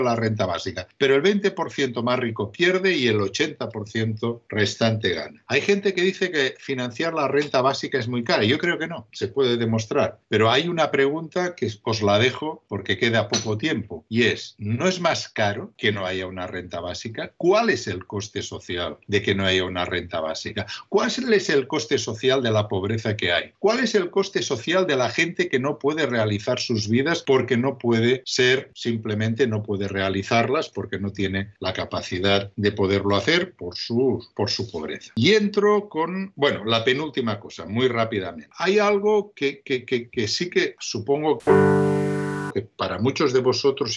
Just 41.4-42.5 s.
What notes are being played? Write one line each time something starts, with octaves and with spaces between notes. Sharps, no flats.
G2 D3